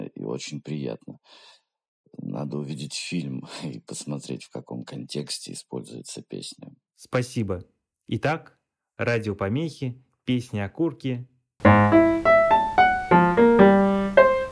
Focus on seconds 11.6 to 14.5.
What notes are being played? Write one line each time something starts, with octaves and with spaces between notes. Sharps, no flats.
G#2
E4
E5
A5
F#5
F3
A#3
G3
C5